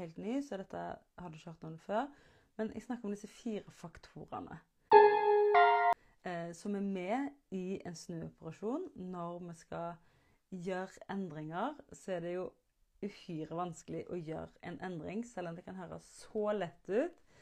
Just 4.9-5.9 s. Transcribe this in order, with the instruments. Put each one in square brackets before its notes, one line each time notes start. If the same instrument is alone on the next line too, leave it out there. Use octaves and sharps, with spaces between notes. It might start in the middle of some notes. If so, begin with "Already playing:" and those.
[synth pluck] G#4 G#5 A5
F5 A#5 C6 B6